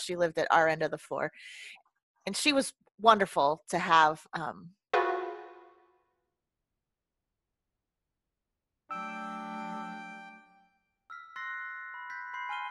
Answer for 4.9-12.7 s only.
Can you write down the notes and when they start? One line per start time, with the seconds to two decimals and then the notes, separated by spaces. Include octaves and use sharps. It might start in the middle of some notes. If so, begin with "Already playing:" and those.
4.93 F4 F#4 G#4 B4
8.91 F#3 A3 D4 G5 E6
11.10 E6 F6 B6
11.36 C6 E6 F#6 A6 A#6 C7
11.94 B5
12.10 F#6 G6 A6 B6
12.34 B5 C6 G6 C7
12.49 G#5 C6 F6 D#7 G7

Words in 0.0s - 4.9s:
She lived at our end of the floor, and she was wonderful to have um,